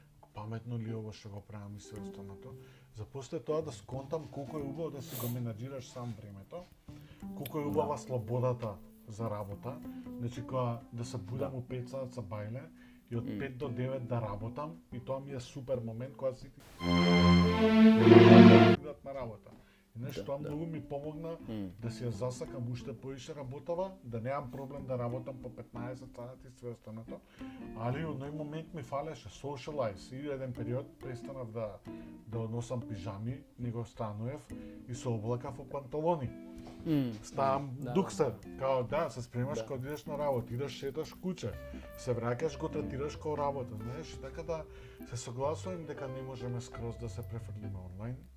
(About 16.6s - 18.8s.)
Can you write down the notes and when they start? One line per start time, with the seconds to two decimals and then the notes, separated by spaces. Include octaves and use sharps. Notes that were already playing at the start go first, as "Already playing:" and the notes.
16.77 F2 C6
17.42 A3
17.94 A2 F#3 A#3 E4 F4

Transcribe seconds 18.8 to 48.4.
идат на работа. И знаеш, тоа многу ми помогна да си ја засакам уште поише работава, да немам проблем да работам по 15 сати и све останато, али од тој момент ми фалеше socialize и еден период престанав да да носам пижами, него стануев и се облакав во панталони. Ставам Да, дуксер, као да, се спремаш Да. кога идеш на работа, идеш шеташ куќе, се враќаш го третираш како работа, знаеш, така да се согласувам дека не можеме скроз да се префрлиме онлайн.